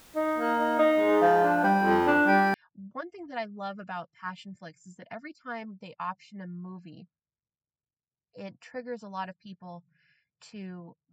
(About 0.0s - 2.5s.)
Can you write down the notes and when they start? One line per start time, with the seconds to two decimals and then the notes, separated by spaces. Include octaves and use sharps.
0.15 D#4
0.36 A#3
0.57 D#4
0.78 D#4
0.99 G#2
1.20 F3
1.41 D4
1.62 G3
1.83 F2
2.04 D4
2.25 G3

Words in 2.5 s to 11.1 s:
one thing that I love about Passionflix is that every time they option a movie, it triggers a lot of people to